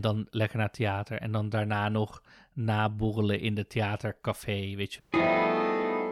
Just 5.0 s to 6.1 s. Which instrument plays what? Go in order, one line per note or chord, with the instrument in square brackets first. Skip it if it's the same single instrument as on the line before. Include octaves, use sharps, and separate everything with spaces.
[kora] F3 G3 [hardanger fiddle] A3 [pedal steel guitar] B3 D#4 G#4 [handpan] E4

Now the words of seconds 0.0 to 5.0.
dan lekker naar theater. En dan daarna nog naborrelen in de theatercafé, weet je